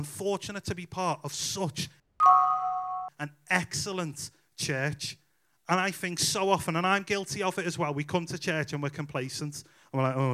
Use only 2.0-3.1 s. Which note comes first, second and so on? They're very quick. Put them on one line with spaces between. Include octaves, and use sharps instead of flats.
D#6 C#6 F#5 E6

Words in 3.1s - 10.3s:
an excellent church. And I think so often, and I'm guilty of it as well, we come to church and we're complacent. And we're like, oh,